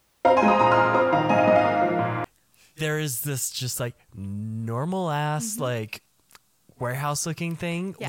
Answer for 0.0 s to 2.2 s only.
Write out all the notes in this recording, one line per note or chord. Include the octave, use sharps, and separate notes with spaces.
C4 F5 A#5
G#5 C6
G#3
A#5 D#6
A#2 A#5 D#6
C6 F6
A#2
C4 A#5 D#6
D#3 F5 A#5
G#2 D#5 G#5
F5
G#2 D#5
F5
A#3
F3
A#2